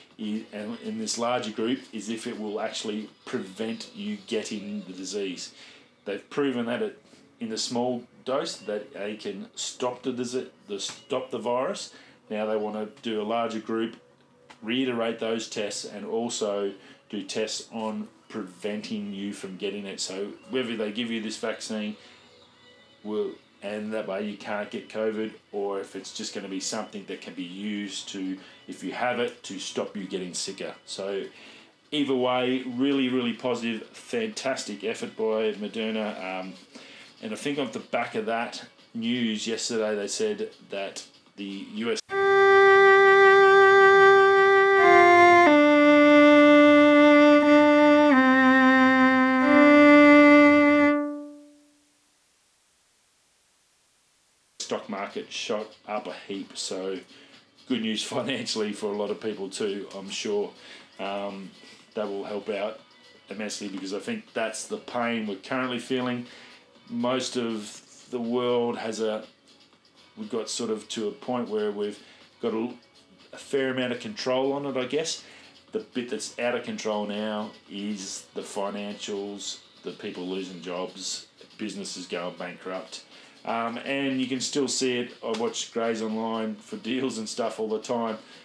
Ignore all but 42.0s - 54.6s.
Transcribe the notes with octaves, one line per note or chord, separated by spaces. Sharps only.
G4
F4
D4
D4
C4
D4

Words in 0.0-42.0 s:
is, and in this larger group is if it will actually prevent you getting the disease. They've proven that it, in the small dose that they can stop the, the stop the virus now they want to do a larger group, reiterate those tests and also do tests on preventing you from getting it. So whether they give you this vaccine, will and that way you can't get COVID, or if it's just going to be something that can be used to, if you have it, to stop you getting sicker. So either way, really, really positive, fantastic effort by Moderna. Um, and I think off the back of that news yesterday, they said that the US